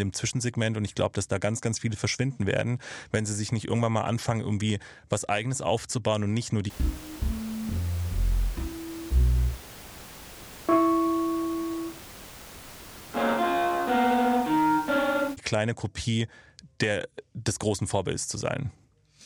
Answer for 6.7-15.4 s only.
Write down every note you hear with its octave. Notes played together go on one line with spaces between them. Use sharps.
D#4
A3
F2
F1
E4
B1
E4 C#6
B1 A#2 A#3 C#4
C#3 F4
A#3 B3
D#3
C#4 D4